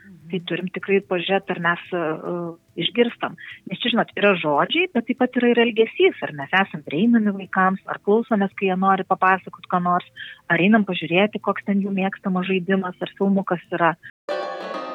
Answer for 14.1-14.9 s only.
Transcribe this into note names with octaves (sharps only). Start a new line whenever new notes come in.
F3 F#4 G4 D5
G#5
F#3 A3 C#5
F3 C4 D#4